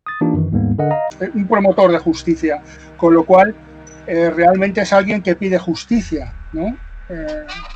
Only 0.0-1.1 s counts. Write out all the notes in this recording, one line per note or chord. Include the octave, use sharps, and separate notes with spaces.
D#6 A6
E3 A#3 D4 D#4 F4 G4
F#2 D#3 E3
D#2 G#2 G3 A#3 B3
D3 A#4 D#5 F#5
D#5 F5 A#5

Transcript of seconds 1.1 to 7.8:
un promotor de justicia, con lo cual eh, realmente es alguien que pide justicia, ¿no? Eh,